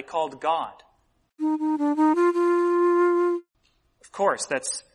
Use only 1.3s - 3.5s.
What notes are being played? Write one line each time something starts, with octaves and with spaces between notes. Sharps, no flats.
D#4
D#4
D4
D#4
F4
F4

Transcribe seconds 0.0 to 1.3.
called God?